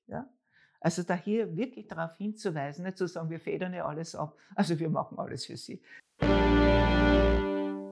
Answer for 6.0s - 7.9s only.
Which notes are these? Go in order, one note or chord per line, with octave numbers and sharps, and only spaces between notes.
A#1 G3 D4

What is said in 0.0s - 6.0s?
Ja? Also da hier wirklich darauf hinzuweisen, nicht zu sagen, wir federn ja alles ab, also wir machen alles für Sie.